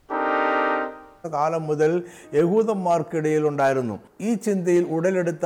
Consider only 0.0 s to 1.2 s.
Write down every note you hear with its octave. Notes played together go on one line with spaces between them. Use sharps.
C4 D4 D#4 G4 A4 A#4